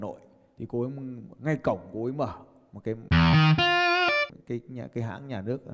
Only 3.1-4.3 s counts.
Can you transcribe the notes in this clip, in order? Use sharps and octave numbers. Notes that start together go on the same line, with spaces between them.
E2
D#3
F4
D5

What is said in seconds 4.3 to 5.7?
cái nhà cái hãng nhà nước ở